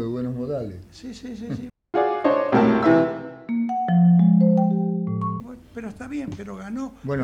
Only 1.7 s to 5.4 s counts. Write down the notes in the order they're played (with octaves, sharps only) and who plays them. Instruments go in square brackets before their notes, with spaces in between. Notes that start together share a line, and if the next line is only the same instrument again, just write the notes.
[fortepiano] F4 F#4 G#4 D5
D4 C5 C#5 D#5
C2 F#2 A2 A#4 G5 A5
C3 E3 E5 E6
[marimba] A#3
F#5
F3
G#3
C5
G5
G4
A2
C#6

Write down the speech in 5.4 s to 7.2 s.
bueno, pero está bien, pero ganó Bueno,